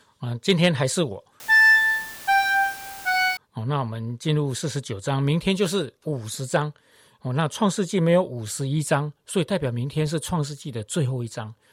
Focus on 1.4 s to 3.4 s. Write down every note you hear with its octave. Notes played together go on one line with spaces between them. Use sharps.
A5
G5
F#5